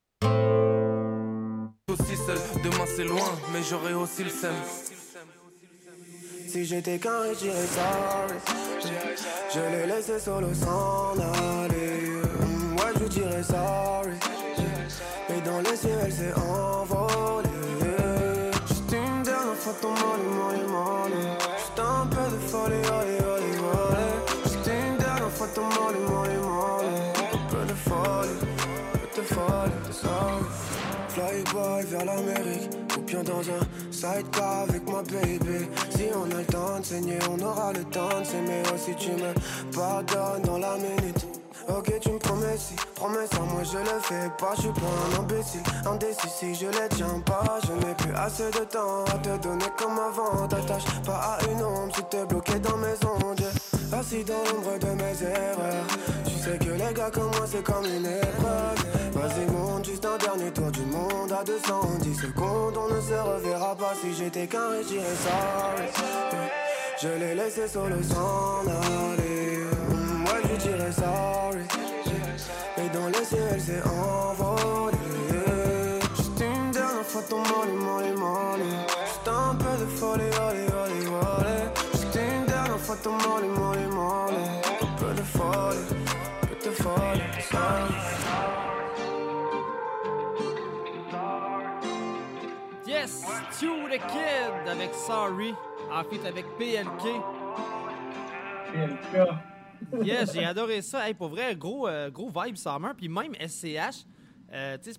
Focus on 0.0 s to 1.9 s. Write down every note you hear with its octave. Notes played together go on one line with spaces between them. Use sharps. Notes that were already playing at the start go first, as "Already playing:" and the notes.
A2 C4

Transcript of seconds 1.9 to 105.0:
aussi seul. Demain c'est loin, mais j'aurai aussi le seum. Si j'étais qu'un, je dirais sorry. Je l'ai laissé solo s'en aller. Ouais, je dirais sorry. Et dans les cieux, elle s'est envolée. Juste une dernière fois ton molly. Flyboy vers l'Amérique, ou dans un sidecar avec ma baby. Si on a le temps de saigner, on aura le temps de s'aimer. aussi tu me pardonnes dans la minute. Ok, tu me promets si, promets ça, moi je le fais pas. Je suis pas un imbécile, indécis si je les tiens pas. Je n'ai plus assez de temps à te donner comme avant. T'attaches pas à une ombre si t'es bloqué dans mes ondes. Assis dans l'ombre de mes erreurs. Sais que les gars comme moi c'est comme une épreuve. Vas-y, monte juste un dernier tour du monde à 210 secondes. On ne se reverra pas si j'étais qu'un et j'irais sorry. Je l'ai laissé solo s'en aller. Ouais, je dirais sorry. Et dans les cieux, elle s'est envolée. Juste une dernière fois ton molly, molly, molly. Juste un peu de folie, olé, olé, olé. Juste une dernière fois ton molly, molly, molly. Un peu de folie, sorry. Yes, Stu the Kid avec Sorry, en fait avec PLK. PLK. Yes, j'ai adoré ça. Hey, pour vrai, gros, euh, gros vibe Summer. Puis même SCH, euh, c'est